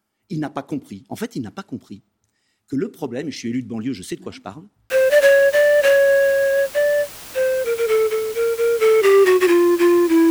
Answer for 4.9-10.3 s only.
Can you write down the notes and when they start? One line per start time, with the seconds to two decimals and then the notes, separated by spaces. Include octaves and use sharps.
4.91 C5
5.11 D5
5.22 C#5
5.53 D5
5.83 C#5
6.74 D5
7.35 C5
7.66 A#4
7.78 A#4
7.88 A4
8.11 A4
8.35 A#4
8.57 A#4
8.80 A4
9.03 G4
9.26 F#4
9.41 F#4
9.48 F4
9.79 F4
10.09 E4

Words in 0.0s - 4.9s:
Il n'a pas compris. En fait, il n'a pas compris que le problème, et je suis élu de banlieue, je sais de quoi je parle,